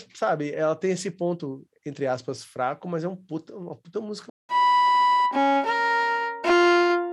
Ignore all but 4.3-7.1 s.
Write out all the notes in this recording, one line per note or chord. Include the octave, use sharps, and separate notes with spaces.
B5
C#4
A#4
F4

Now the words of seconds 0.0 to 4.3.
sabe, ela tem esse ponto, entre aspas, fraco, mas é um puta, uma puta música